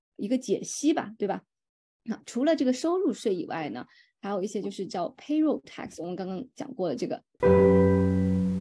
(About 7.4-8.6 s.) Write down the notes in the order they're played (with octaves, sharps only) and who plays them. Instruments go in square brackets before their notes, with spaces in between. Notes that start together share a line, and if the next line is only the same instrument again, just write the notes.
[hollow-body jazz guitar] F#2 C3 G4 B4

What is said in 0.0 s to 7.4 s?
一个解析吧，对吧？那除了这个收入税以外呢，还有一些就是叫 payroll tax，我们刚刚讲过的这个